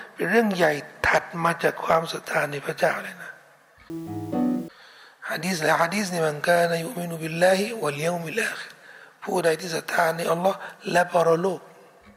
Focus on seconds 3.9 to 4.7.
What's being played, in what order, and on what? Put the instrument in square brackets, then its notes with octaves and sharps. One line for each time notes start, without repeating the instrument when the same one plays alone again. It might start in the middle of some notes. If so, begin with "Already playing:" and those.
Already playing: [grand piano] E3
[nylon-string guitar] G#2
F#3 B3 D4 F#4